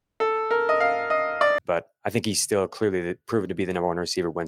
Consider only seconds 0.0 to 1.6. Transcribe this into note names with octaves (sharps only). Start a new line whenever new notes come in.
A4
A#4
D#5
F5
D#5
D5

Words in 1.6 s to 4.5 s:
But I think he's still clearly the, proven to be the number one receiver when